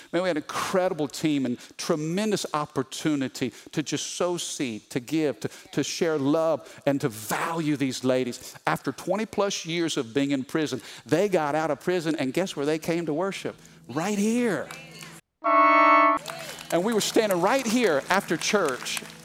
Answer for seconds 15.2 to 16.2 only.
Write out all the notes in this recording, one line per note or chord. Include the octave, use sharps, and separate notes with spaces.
D4 D#4 E5 C#6